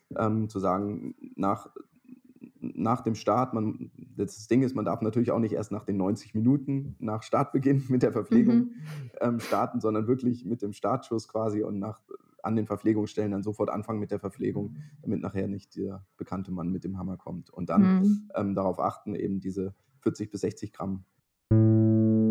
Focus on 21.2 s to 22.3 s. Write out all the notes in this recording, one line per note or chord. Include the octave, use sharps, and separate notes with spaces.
A2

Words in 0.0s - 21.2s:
ähm, zu sagen, nach, nach dem Start, man, das Ding ist, man darf natürlich auch nicht erst nach den 90 Minuten nach Startbeginn mit der Verpflegung mhm. ähm, starten, sondern wirklich mit dem Startschuss quasi und nach, an den Verpflegungsstellen dann sofort anfangen mit der Verpflegung, damit nachher nicht der bekannte Mann mit dem Hammer kommt. Und dann mhm. ähm, darauf achten, eben diese 40 bis 60 Gramm